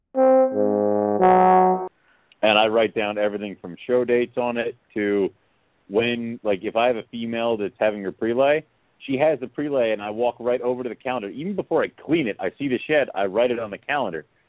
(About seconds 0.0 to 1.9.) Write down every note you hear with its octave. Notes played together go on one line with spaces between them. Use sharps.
C4
G#2
F#3